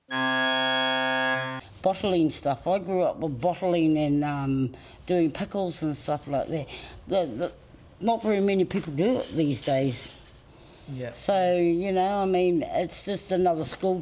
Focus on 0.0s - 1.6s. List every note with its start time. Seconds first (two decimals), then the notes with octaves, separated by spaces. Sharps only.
0.10 C3 G#6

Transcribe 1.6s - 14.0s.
bottling stuff. I grew up with bottling and um, doing pickles and stuff like that. The, the, not very many people do it these days. Yeah. So you know, I mean, it's just another school